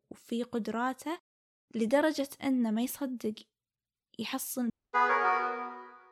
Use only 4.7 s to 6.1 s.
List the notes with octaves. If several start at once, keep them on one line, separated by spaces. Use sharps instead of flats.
B3 G#4 B4
A#4 C#5
B3
F#4 A#4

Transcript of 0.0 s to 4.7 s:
وفي قدراته لدرجة أنه ما يصدق يحصل